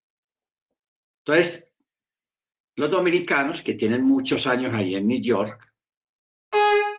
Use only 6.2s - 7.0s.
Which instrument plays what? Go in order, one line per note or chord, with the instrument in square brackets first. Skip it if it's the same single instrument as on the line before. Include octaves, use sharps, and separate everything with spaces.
[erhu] G#4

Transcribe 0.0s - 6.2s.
Entonces, los dominicanos, que tienen muchos años ahí en New York,